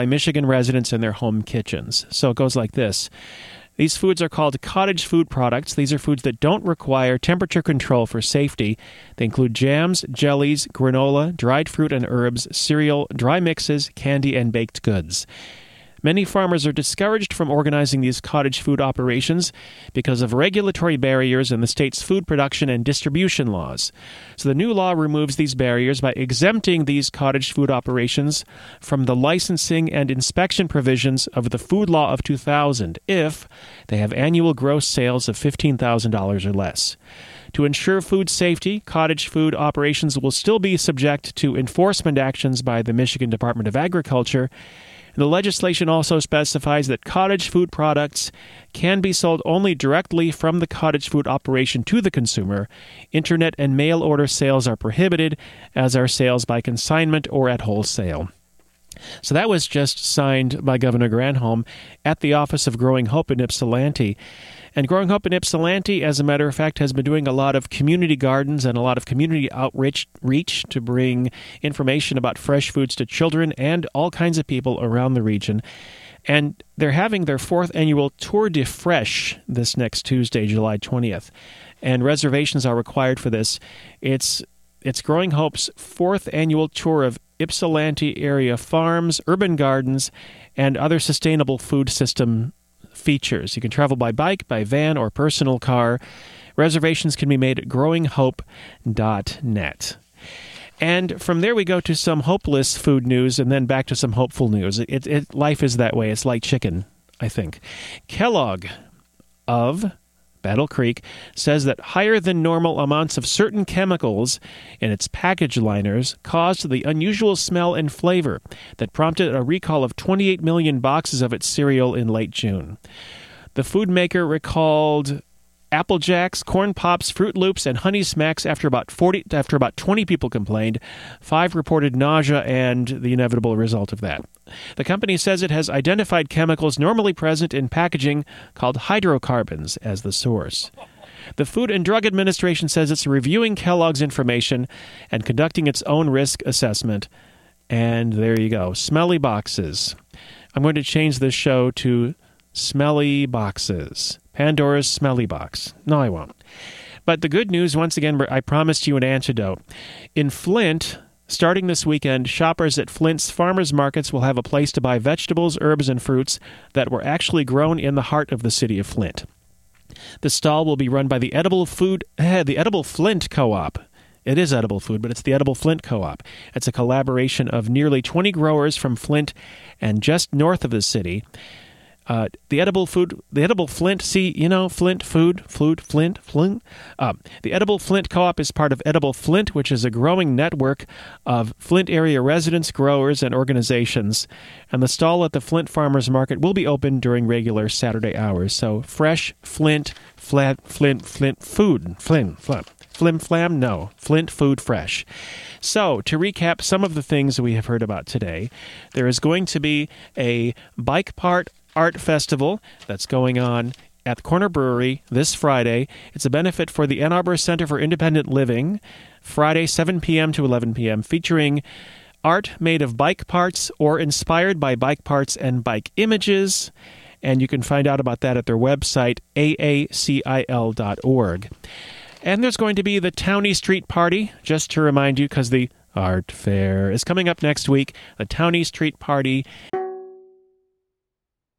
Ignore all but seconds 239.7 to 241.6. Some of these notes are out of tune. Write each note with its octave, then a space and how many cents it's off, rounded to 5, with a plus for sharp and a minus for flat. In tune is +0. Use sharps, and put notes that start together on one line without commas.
F#4 +30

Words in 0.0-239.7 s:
Michigan residents in their home kitchens. So it goes like this. These foods are called cottage food products. These are foods that don't require temperature control for safety. They include jams, jellies, granola, dried fruit and herbs, cereal, dry mixes, candy, and baked goods. Many farmers are discouraged from organizing these cottage food operations because of regulatory barriers in the state's food production and distribution laws. So the new law removes these barriers by exempting these cottage food operations from the licensing and inspection provisions of the Food Law of 2000 if they have annual gross sales of $15,000 or less. To ensure food safety, cottage food operations will still be subject to enforcement actions by the Michigan Department of Agriculture. The legislation also specifies that cottage food products can be sold only directly from the cottage food operation to the consumer. Internet and mail order sales are prohibited, as are sales by consignment or at wholesale. So that was just signed by Governor Granholm at the office of Growing Hope in Ypsilanti. And Growing Hope in Ypsilanti, as a matter of fact, has been doing a lot of community gardens and a lot of community outreach reach to bring information about fresh foods to children and all kinds of people around the region. And they're having their fourth annual Tour de Fresh this next Tuesday, July 20th. And reservations are required for this. It's it's Growing Hope's fourth annual tour of Ypsilanti area farms, urban gardens, and other sustainable food system features. You can travel by bike, by van, or personal car. Reservations can be made at growinghope.net. And from there, we go to some hopeless food news and then back to some hopeful news. It, it, life is that way. It's like chicken, I think. Kellogg of Battle Creek says that higher than normal amounts of certain chemicals in its package liners caused the unusual smell and flavor that prompted a recall of 28 million boxes of its cereal in late June. The food maker recalled Apple Jacks, Corn Pops, Froot Loops, and Honey Smacks after about 40 after about 20 people complained. 5 reported nausea and the inevitable result of that. The company says it has identified chemicals normally present in packaging called hydrocarbons as the source. The Food and Drug Administration says it's reviewing Kellogg's information and conducting its own risk assessment. And there you go. Smelly boxes. I'm going to change this show to Smelly Boxes. Pandora's Smelly Box. No, I won't. But the good news, once again, I promised you an antidote. In Flint, starting this weekend, shoppers at Flint's farmers markets will have a place to buy vegetables, herbs, and fruits that were actually grown in the heart of the city of Flint. The stall will be run by the Edible Food, eh, the Edible Flint Co-op. It is edible food, but it's the Edible Flint Co-op. It's a collaboration of nearly 20 growers from Flint and just north of the city. Uh, the edible food, the edible Flint. See, you know, Flint food, food, Flint, Flint. Um, the edible Flint Co-op is part of Edible Flint, which is a growing network of Flint area residents, growers, and organizations. And the stall at the Flint Farmers Market will be open during regular Saturday hours. So fresh Flint, flat, Flint, Flint food, Flint, Flint. Flim flam? No. Flint Food Fresh. So, to recap some of the things we have heard about today, there is going to be a bike part art festival that's going on at the Corner Brewery this Friday. It's a benefit for the Ann Arbor Center for Independent Living, Friday, 7 p.m. to 11 p.m., featuring art made of bike parts or inspired by bike parts and bike images. And you can find out about that at their website, aacil.org. And there's going to be the Townie Street Party, just to remind you, because the art fair is coming up next week. The Townie Street Party